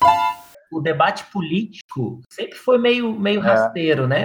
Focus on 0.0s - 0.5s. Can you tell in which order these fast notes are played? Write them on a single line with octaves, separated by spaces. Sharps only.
B5 F5 A5